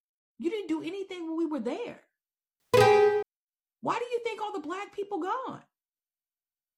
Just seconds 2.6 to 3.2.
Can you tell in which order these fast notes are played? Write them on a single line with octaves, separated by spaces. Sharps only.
B4 G#4 G4